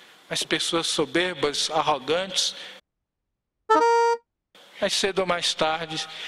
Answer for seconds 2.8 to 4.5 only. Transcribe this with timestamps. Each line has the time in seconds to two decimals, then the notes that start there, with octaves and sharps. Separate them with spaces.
3.70 A4
3.75 D#4
3.80 A#4